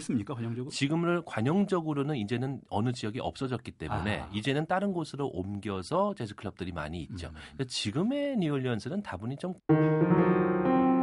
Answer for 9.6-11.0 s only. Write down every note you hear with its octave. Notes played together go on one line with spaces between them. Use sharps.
D#3
F3
F#3
F3
C4